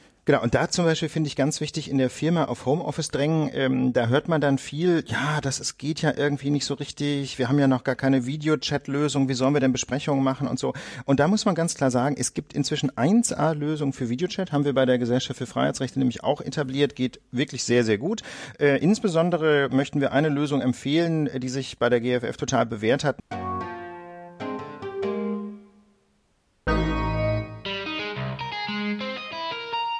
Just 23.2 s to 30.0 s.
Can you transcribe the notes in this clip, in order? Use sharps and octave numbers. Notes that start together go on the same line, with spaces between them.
F#2 A#3 F#4
F3
G#3 C4 D4
D3
G4
G#3 A#3 D5
A1 D#4 C#6 B6 D#7
G3
D#4
G#3
C2
A#4
G#4
G#3
C4
D#5
E4
A#4
A#5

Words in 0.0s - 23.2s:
Genau, und da zum Beispiel finde ich ganz wichtig, in der Firma auf Homeoffice drängen, ähm, da hört man dann viel, ja, das es geht ja irgendwie nicht so richtig, wir haben ja noch gar keine Videochat-Lösung, wie sollen wir denn Besprechungen machen und so. Und da muss man ganz klar sagen, es gibt inzwischen 1A-Lösungen für Videochat, haben wir bei der Gesellschaft für Freiheitsrechte nämlich auch etabliert, geht wirklich sehr, sehr gut. Äh, insbesondere möchten wir eine Lösung empfehlen, die sich bei der GFF total bewährt hat,